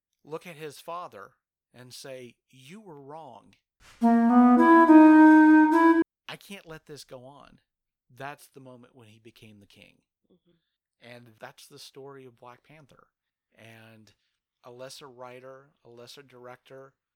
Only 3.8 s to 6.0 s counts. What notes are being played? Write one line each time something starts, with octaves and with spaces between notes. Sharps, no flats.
A#3
B3
E4
D#4
E4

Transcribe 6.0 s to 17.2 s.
I can't let this go on. That's the moment when he became the king. Mhm. And that's the story of Black Panther. And a lesser writer, a lesser director